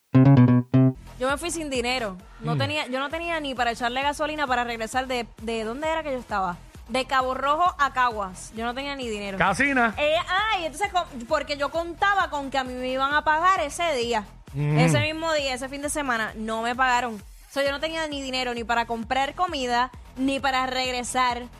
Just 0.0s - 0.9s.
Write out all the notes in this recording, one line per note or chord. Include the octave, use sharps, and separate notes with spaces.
C3
C#3
B2
B2
C3